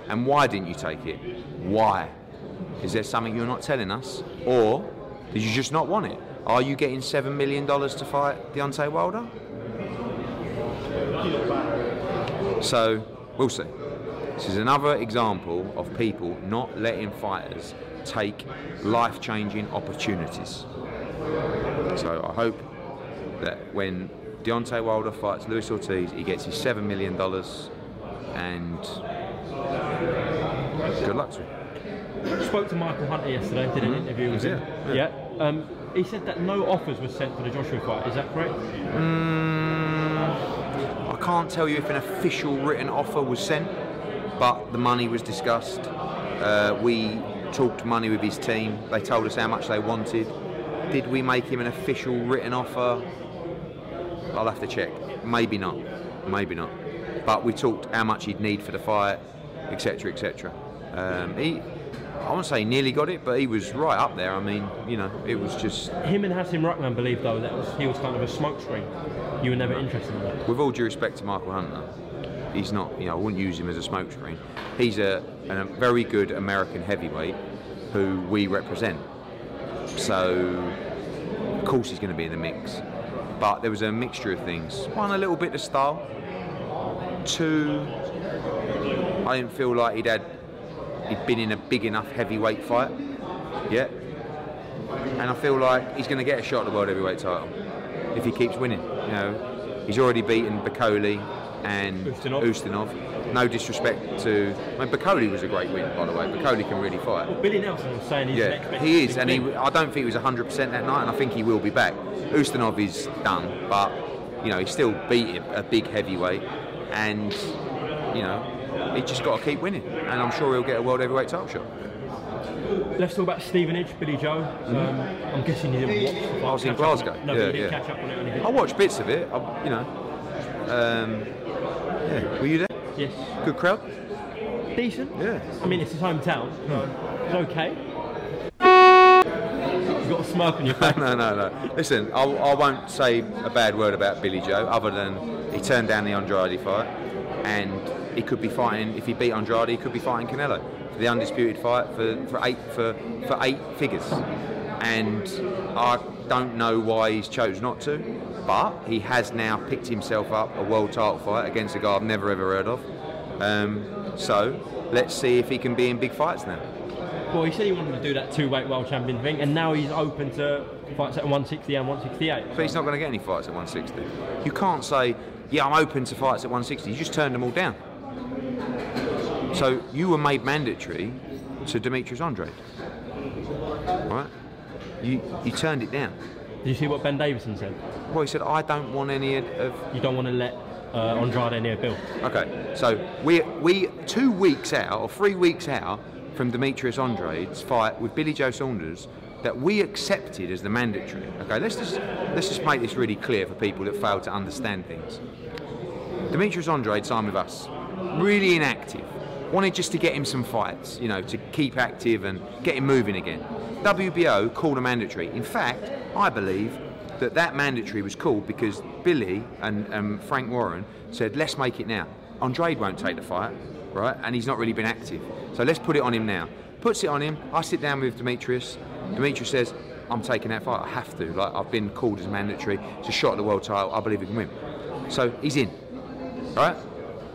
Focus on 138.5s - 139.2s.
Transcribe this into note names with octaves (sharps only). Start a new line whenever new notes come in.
F#4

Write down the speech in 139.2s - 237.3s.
You've got a smirk on your face. no, no, no. Listen, I, I won't say a bad word about Billy Joe, other than he turned down the Andrade fight, and he could be fighting. If he beat Andrade, he could be fighting Canelo for the undisputed fight for, for eight for for eight figures. And I don't know why he's chose not to, but he has now picked himself up a world title fight against a guy I've never ever heard of. Um, so let's see if he can be in big fights now. Well, he said he wanted to do that two-weight world champion thing, and now he's open to fights at 160 and 168. But he's not going to get any fights at 160. You can't say, yeah, I'm open to fights at 160. You just turned them all down. So you were made mandatory to Demetrius Andrade. Right? You, you turned it down. Did you see what Ben Davison said? Well, he said, I don't want any of. You don't want to let uh, Andrade near Bill. Okay, so we we two weeks out or three weeks out from Demetrius Andrade's fight with Billy Joe Saunders that we accepted as the mandatory. Okay, let's just let's just make this really clear for people that fail to understand things. Demetrius Andrade signed with us, really inactive. Wanted just to get him some fights, you know, to keep active and get him moving again. WBO called a mandatory. In fact, I believe that that mandatory was called because Billy and Frank Warren said, let's make it now. Andrade won't take the fight, right? And he's not really been active. So let's put it on him now. Puts it on him. I sit down with Demetrius. Demetrius says, I'm taking that fight. I have to. Like I've been called as mandatory. It's a shot at the world title. I believe he can win. So he's in. Right?